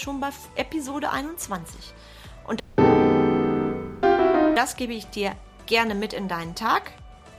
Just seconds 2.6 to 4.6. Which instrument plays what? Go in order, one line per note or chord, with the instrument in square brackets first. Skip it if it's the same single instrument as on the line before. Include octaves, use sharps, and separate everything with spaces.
[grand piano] F#2 D#3 G#3 B3 G4 A4
F4 G4
E4 F#4
D#4 F4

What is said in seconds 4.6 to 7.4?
das gebe ich dir gerne mit in deinen Tag.